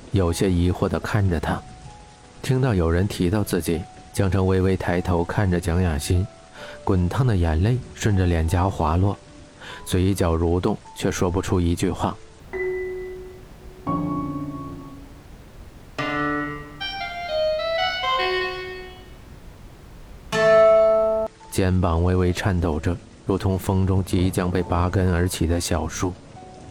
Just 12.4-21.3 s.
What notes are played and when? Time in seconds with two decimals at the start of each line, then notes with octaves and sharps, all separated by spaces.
12.53 F#4 B6
13.86 A#1 F2 D3 C#4 C#6
15.98 D3
16.81 G5
17.00 F5
17.28 D#5
17.58 E5
17.78 F#5
18.03 C5
18.19 F#4
18.41 F#4
20.32 A3 A4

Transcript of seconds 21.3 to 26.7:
肩膀微微颤抖着。如同风中即将被拔根而起的小树。